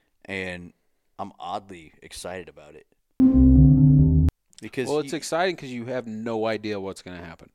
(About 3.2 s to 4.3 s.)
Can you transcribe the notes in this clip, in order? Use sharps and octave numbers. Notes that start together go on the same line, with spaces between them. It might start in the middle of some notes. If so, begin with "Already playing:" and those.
Already playing: C4
C2
D3
D3
D#2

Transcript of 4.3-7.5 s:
because Well, it's you- exciting because you have no idea what's gonna happen.